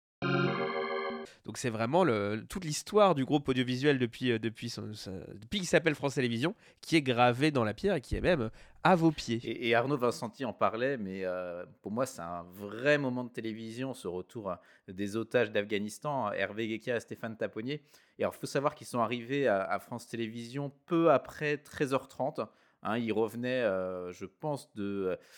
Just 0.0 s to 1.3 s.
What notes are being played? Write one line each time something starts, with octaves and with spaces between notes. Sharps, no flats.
C#3 F#3 F4 G5 D#6 F6
A#3 G4 C#5 C6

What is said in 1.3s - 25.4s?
Donc c'est vraiment toute l'histoire du groupe audiovisuel depuis, euh, depuis, qu'il s'appelle France Télévisions qui est gravée dans la pierre et qui est même à vos pieds. Et, Arnaud Vincenti en parlait, mais euh, pour moi c'est un vrai moment de télévision, ce retour des otages d'Afghanistan, Hervé Guéquia et Stéphane Taponnier. Et alors il faut savoir qu'ils sont arrivés à, à France Télévisions peu après 13h30. Hein, il revenait, euh, je pense, de,